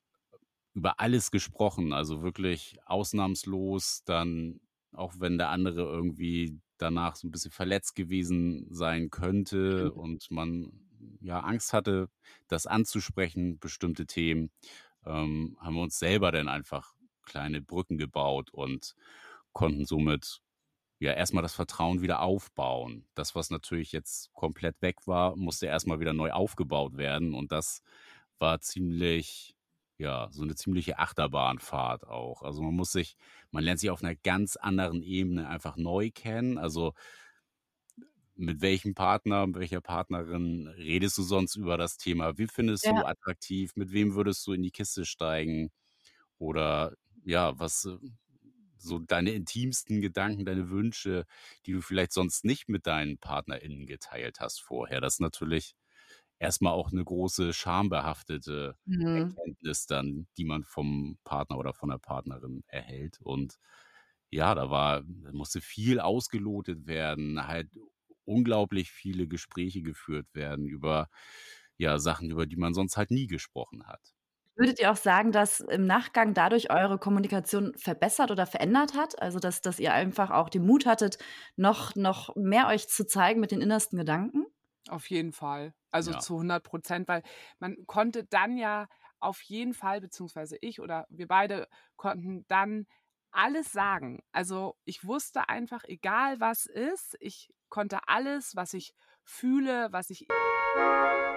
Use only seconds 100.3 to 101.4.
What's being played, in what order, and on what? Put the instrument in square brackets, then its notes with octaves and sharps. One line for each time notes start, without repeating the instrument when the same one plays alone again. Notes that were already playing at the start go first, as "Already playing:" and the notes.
Already playing: [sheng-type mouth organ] A#4 C#5
C#4 F4 G#4 A#4 C#5
C#5 F5